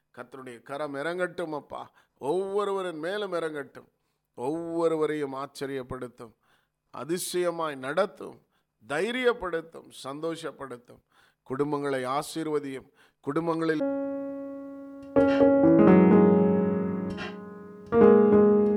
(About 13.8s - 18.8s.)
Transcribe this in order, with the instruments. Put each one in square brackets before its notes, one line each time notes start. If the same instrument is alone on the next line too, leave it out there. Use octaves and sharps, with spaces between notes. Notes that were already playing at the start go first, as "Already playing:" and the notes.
Already playing: [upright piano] C#4
C#4
C#4
E3
G#3
F#3
G#3
A#3
G#3
G#3